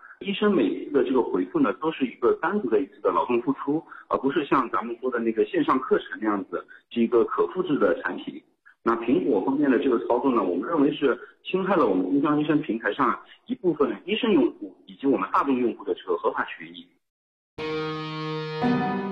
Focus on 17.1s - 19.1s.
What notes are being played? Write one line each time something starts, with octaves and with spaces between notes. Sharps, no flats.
D#3 A#4
F#3 G3 B3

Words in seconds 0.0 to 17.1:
医生每次的这个回复呢，都是一个单独的一次的劳动付出，而不是像咱们说的那个线上课程那样子，是一个可复制的产品。那苹果方面的这个操作呢，我们认为是侵害了我们丁香医生平台上一部分医生用户以及我们大众用户的这个合法权益。